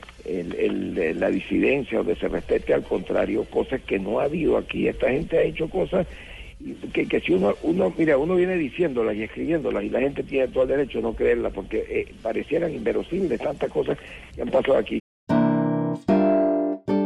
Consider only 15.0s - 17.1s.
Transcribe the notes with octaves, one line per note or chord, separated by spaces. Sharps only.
C3 E3 A#3 D4
G3 D4 F4 A#4 E5
G3 D4 A4 D5